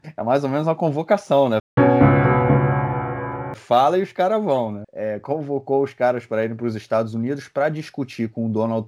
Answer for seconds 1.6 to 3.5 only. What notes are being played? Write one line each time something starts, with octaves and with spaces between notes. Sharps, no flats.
B2 C#4
C#2
B2
C#2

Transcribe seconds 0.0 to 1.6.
é mais ou menos uma convocação, né?